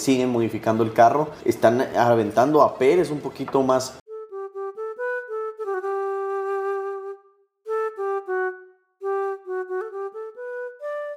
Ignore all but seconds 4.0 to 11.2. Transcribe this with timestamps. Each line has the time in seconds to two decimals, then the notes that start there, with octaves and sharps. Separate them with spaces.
4.08 A4
4.30 G4
4.54 G4
4.76 A4
4.97 B4
5.28 A4
5.58 A4
5.66 G4
5.74 F#4
5.82 G4
7.67 A4
7.97 G4
8.27 F#4
9.02 G4
9.46 F#4
9.69 F#4
9.81 A4
9.91 G4
10.13 A4
10.36 B4
10.81 D5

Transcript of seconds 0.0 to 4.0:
siguen modificando el carro. Están aventando a Pérez un poquito más